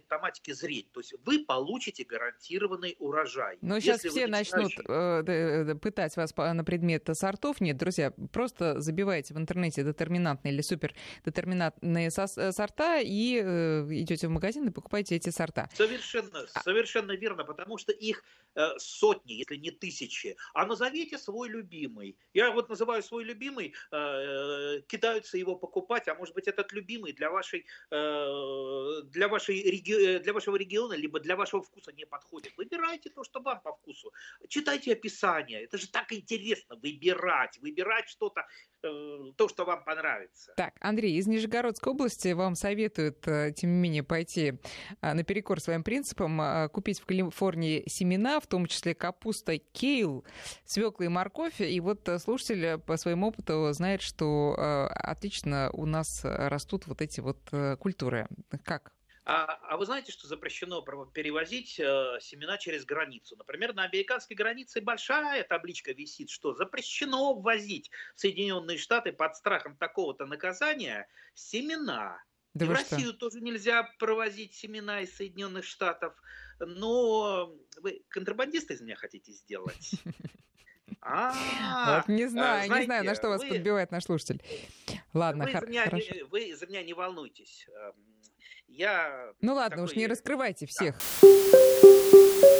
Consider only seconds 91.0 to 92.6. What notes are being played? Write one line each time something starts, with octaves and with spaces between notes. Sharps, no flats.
G4
C5
G4
G4
C#5